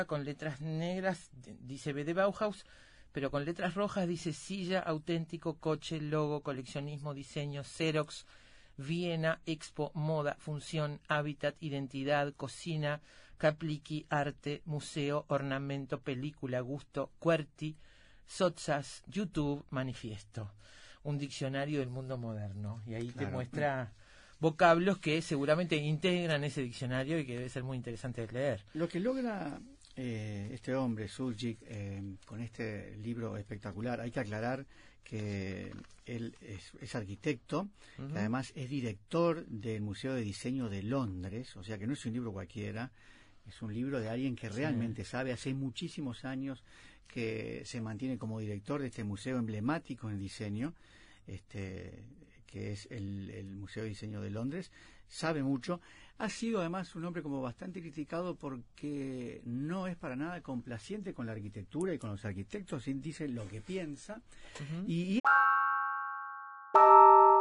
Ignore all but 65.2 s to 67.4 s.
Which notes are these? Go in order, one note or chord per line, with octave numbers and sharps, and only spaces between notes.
G#5 C#6 E6 F6 G6
G4 D#5 A5 A#5 D6 E6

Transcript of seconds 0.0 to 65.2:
con letras negras dice B de Bauhaus, pero con letras rojas dice silla, auténtico, coche, logo, coleccionismo, diseño, Xerox, Viena, Expo, moda, función, hábitat, identidad, cocina, capliqui, arte, museo, ornamento, película, gusto, QWERTY, Sotsas, YouTube, manifiesto. Un diccionario del mundo moderno. Y ahí te muestra vocablos que seguramente integran ese diccionario y que debe ser muy interesante de leer. Lo que logra eh, este hombre, Surgic, eh, con este libro espectacular, hay que aclarar que él es, es arquitecto, que además es director del Museo de Diseño de Londres, o sea que no es un libro cualquiera, es un libro de alguien que realmente sabe, hace muchísimos años que se mantiene como director de este museo emblemático en diseño, este, que es el, el Museo de Diseño de Londres, sabe mucho. Ha sido además un hombre como bastante criticado porque no es para nada complaciente con la arquitectura y con los arquitectos, dice lo que piensa. y, y